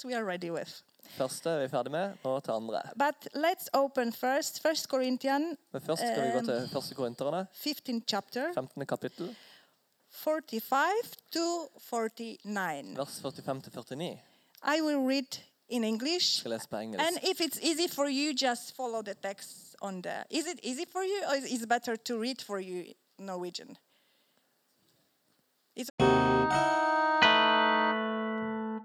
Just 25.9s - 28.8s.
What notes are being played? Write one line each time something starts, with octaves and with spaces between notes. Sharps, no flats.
D#2 C3 D#4 F#4
E4 D#5 F#5
A3 B4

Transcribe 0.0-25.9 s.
we are ready with. Første er vi ferdig med, og til andre. But let's open first, First Corinthians Men først skal vi gå Um, til første korinterne, 15 chapter, 15. kapittel, 45 to 49. vers 45 til 49. I will read in English. Jeg lese på And if it's easy for you, just follow the text on the. Is it easy for you, or is it better to read for you Norwegian? It's